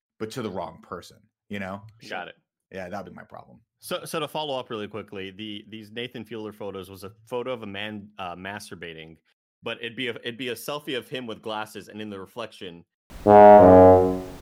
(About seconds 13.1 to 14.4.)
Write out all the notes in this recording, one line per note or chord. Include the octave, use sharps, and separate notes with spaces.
G#2
F#2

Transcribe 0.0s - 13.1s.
but to the wrong person. You know? Got it. Yeah, that'd be my problem. So, so to follow up really quickly, the these Nathan Fielder photos was a photo of a man uh, masturbating, but it'd be a it'd be a selfie of him with glasses, and in the reflection